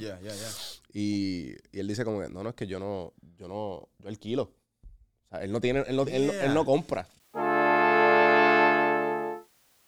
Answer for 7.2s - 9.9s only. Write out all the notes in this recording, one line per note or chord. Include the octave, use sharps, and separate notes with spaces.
D3 A3 D4 F4 G#4 A4